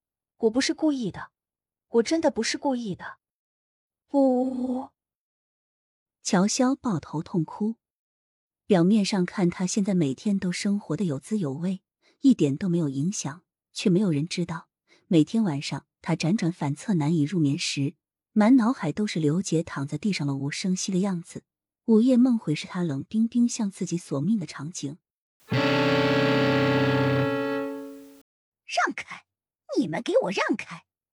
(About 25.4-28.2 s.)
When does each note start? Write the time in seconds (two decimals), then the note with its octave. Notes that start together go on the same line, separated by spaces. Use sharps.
25.53 C3 C#4 D4 A4